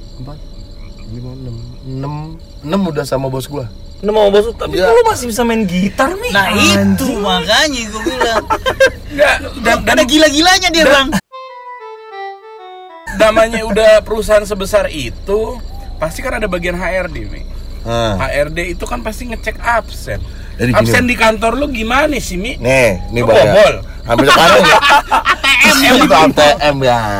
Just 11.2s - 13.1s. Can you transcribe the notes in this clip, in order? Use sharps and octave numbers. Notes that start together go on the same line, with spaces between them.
C5
B4
B4
A4
A4
G4
A4
F#4
E4